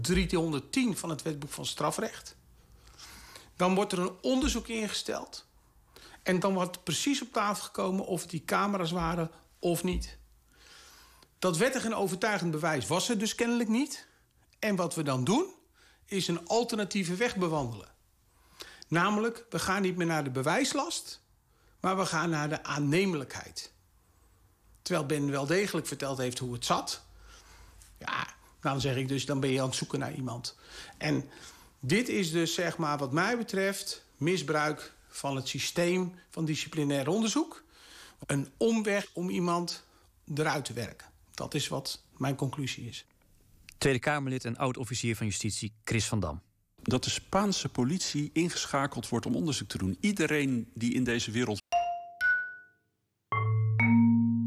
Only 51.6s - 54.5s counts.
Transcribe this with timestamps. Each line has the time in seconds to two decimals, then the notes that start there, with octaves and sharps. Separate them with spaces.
51.72 F5
52.21 F#6
53.32 A2
53.80 A#3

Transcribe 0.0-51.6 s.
310 van het wetboek van strafrecht. Dan wordt er een onderzoek ingesteld. En dan wordt precies op tafel gekomen of het die camera's waren of niet. Dat wettig en overtuigend bewijs was er dus kennelijk niet. En wat we dan doen, is een alternatieve weg bewandelen. Namelijk, we gaan niet meer naar de bewijslast, maar we gaan naar de aannemelijkheid. Terwijl Ben wel degelijk verteld heeft hoe het zat. Ja, dan zeg ik dus, dan ben je aan het zoeken naar iemand. En dit is dus, zeg maar, wat mij betreft, misbruik van het systeem van disciplinair onderzoek. Een omweg om iemand eruit te werken. Dat is wat mijn conclusie is. Tweede Kamerlid en oud-officier van justitie Chris van Dam. Dat de Spaanse politie ingeschakeld wordt om onderzoek te doen. Iedereen die in deze wereld